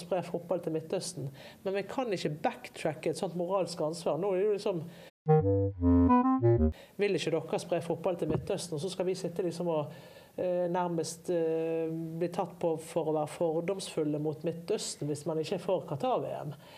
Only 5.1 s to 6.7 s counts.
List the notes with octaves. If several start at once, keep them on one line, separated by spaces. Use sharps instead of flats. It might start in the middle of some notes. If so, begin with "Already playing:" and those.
D#3
G2
F2
B3
C4
A#2
D#2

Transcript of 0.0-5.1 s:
spre fotball til Midtøsten. Men vi kan ikke backtracke et sånt moralsk ansvar. Nå er det liksom,